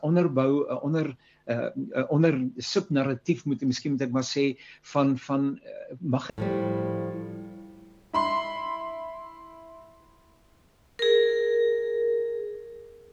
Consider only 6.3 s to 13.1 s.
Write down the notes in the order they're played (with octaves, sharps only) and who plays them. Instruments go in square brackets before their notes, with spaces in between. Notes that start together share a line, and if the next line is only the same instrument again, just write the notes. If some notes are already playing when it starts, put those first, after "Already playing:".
[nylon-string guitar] A2 F3 G3
[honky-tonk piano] E4 B5 C6
[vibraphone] G#4 A#4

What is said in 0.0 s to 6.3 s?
onderbou 'n onder 'n uh, onder subnarratief moet ek miskien moet ek maar sê van van uh, mag